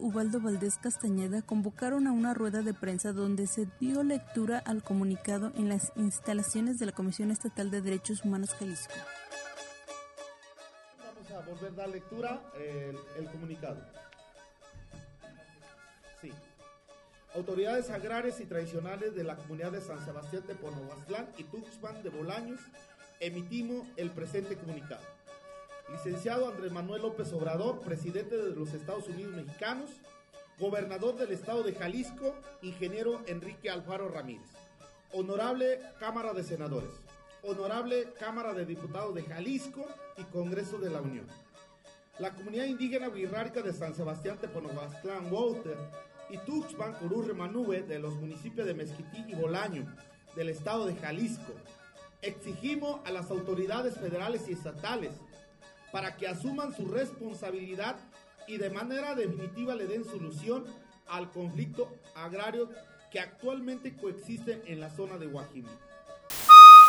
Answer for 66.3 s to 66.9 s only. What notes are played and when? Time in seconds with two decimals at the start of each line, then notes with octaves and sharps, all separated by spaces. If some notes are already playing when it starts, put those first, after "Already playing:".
66.50 D#6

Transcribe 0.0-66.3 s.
Ubaldo Valdés Castañeda convocaron a una rueda de prensa donde se dio lectura al comunicado en las instalaciones de la Comisión Estatal de Derechos Humanos Jalisco a volver a dar lectura el, el comunicado. Sí. Autoridades agrarias y tradicionales de la comunidad de San Sebastián de Ponohuastlán y Tuxpan de Bolaños emitimos el presente comunicado. Licenciado Andrés Manuel López Obrador, presidente de los Estados Unidos mexicanos, gobernador del estado de Jalisco, ingeniero Enrique Alfaro Ramírez, honorable Cámara de Senadores, Honorable Cámara de Diputados de Jalisco y Congreso de la Unión. La comunidad indígena wixárika de San Sebastián Teponohuastlán, Walter y Tuxpan, Cururre, Manube de los municipios de Mezquití y Bolaño del estado de Jalisco. Exigimos a las autoridades federales y estatales para que asuman su responsabilidad y de manera definitiva le den solución al conflicto agrario que actualmente coexiste en la zona de Guajimí